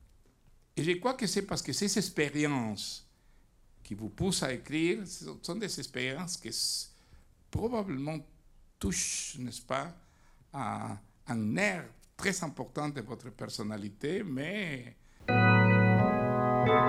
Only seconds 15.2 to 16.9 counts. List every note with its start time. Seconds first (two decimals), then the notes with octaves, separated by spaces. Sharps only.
15.29 A2 F#3 B3 B4
15.98 B2 G#3 B3
16.67 B2 G#3 B3 A4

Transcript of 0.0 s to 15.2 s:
et je crois que c'est parce que ces expériences qui vous poussent à écrire sont des expériences qui probablement touchent, n'est-ce pas, à un air très important de votre personnalité, mais